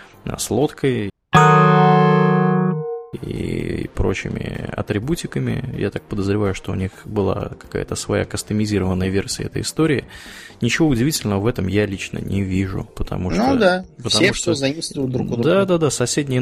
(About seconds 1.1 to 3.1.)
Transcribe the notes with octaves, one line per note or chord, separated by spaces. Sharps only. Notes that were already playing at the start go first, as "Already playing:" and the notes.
D#3 F#3 A4 A#4 F#5 C6 D#6 F#6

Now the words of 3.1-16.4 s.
и прочими атрибутиками. Я так подозреваю, что у них была какая-то своя кастомизированная версия этой истории. Ничего удивительного в этом я лично не вижу, потому что... Ну да, потому все, что заимствуют друг у друга. Да, да, да, соседние